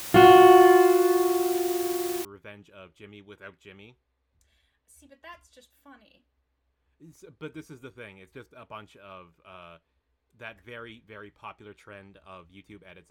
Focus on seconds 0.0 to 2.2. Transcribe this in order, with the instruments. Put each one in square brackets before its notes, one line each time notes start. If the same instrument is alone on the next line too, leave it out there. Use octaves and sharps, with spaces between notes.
[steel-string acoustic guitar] F4 F#4